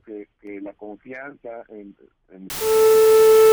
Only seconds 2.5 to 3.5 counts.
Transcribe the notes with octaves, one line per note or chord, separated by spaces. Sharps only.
A4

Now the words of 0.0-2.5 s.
que, la confianza en, el